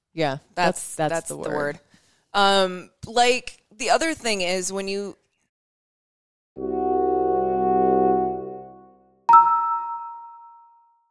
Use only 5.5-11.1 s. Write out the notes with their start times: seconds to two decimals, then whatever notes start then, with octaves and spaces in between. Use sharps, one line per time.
6.58 C2 F#4
9.29 A#5 E6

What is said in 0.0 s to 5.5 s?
Yeah. That's that's, the, word. Um, like the other thing is when you,